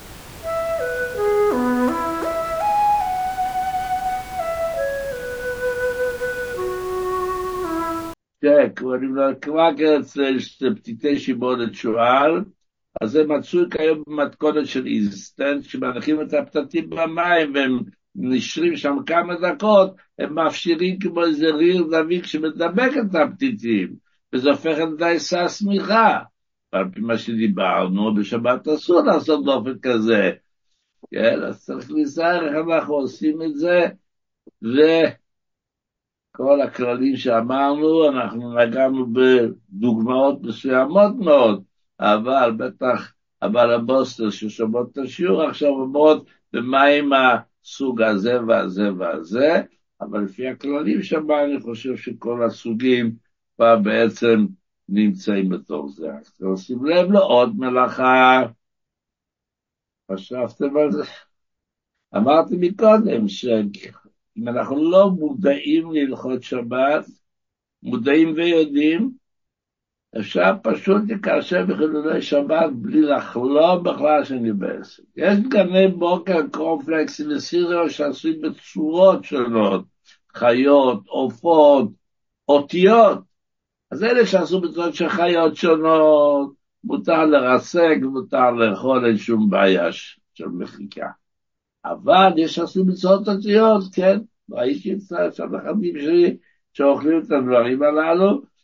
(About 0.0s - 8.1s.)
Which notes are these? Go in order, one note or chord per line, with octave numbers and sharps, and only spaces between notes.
E5
B4
G#4
B3
E4
E5
G#5
G#5
F#5
F#5
E5
C#5
B4
B4
F#4
E4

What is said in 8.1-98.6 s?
שקוראים לו קוואקר אצל פתיתי שיבולת שועל, אז זה מצוי כיום במתכונת של אינסטנט, כשמניחים את הפתיתים במים והם נשרים שם כמה דקות, הם מפרישים כמו איזה ריר דביק שמדבק את הפתיתים, וזה הופך את דייסה סמיכה. על פי מה שדיברנו, בשבת אסור לעשות דבר כזה. כן, אז צריך להיזהר איך אנחנו עושים את זה, וכל הכללים שאמרנו, אנחנו נגענו בדוגמאות מסוימות מאוד, אבל בטח הבעל הבוסטר ששומעות את השיעור עכשיו אומרות במה עם הסוג הזה והזה והזה, אבל לפי הכללים שם אני חושב שכל הסוגים כבר בעצם נמצאים בתוך זה. אז תשים לב לעוד מלאכה. חשבתם על זה? אמרתי מקודם שאם אנחנו לא מודעים להלכות שבת, מודעים ויודעים, אפשר פשוט לקשר בחילולי שבת בלי לחלום בכלל שאני בעסק. יש דגני בוקר, קורנפלקסים וסיריו שעשויים בצורות שונות, חיות, עופות, אותיות. אז אלה שעשו בצורות של חיות שונות, מותר לרסק, מותר לאכול, אין שום בעיה של מחיקה. אבל יש שעשו בצורות אותיות, כן, ראיתי את הנכדים שלי שאוכלים את הדברים הללו,